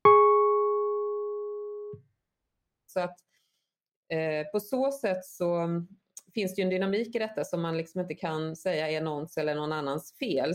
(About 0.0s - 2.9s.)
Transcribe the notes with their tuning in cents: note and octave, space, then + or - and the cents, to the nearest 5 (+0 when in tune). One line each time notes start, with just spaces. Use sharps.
G#4 +0 C#6 +0